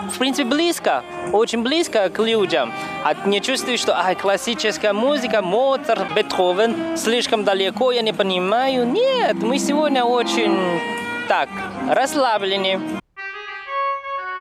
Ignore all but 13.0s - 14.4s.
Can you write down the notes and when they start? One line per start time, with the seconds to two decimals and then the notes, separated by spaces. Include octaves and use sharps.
13.17 G4
13.34 G#4
13.48 G4
13.67 C#5
14.03 C#5
14.18 F#4